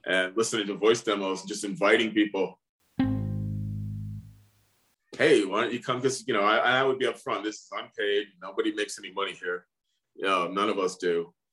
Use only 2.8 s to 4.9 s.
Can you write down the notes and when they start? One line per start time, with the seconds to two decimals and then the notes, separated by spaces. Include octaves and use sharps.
2.99 G#1 C4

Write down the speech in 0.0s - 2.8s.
and listening to voice demos and just inviting people